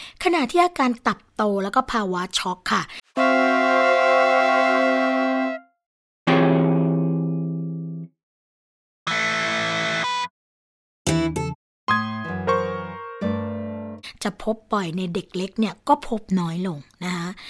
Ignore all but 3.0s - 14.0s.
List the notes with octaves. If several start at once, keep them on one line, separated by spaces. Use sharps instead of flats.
C4 F#4 C5 E5 F5 C#6
E3 C4 F4 G4 G#4 C#5
E3 A3
F2 B4
D#2 E3 D4 E4
E2 C#3 F3 A4
A2 C6 D#6 G#6
F#2 E3
A#4 C5 C#6
G2 A3 D5